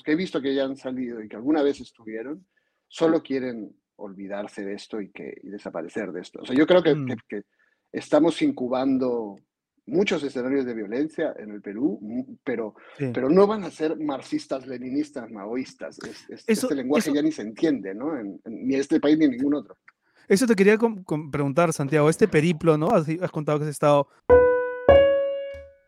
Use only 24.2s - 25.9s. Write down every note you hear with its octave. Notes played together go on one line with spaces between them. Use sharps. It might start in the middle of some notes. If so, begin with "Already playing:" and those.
B4
C#5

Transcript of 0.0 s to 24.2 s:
que he visto que ya han salido y que alguna vez estuvieron, solo quieren olvidarse de esto y, que, y desaparecer de esto. O sea, yo creo que, Mm. que- que estamos incubando muchos escenarios de violencia en el Perú, pero, pero no van a ser marxistas, leninistas, maoístas. este lenguaje ya ni se entiende, ¿no? ni en este país ni en ningún otro. Eso te quería preguntar, Santiago. Este periplo, ¿no? Has, contado que has estado